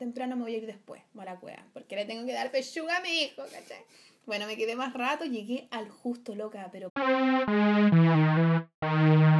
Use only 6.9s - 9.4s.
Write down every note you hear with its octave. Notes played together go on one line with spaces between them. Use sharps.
C#4
C4
G#3
E3
D#3
E3
D#3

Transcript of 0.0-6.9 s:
temprano, me voy a ir después, mala cueva. Porque le tengo que dar pechuga a mi hijo, ¿cachai? Bueno, me quedé más rato, llegué al justo loca, pero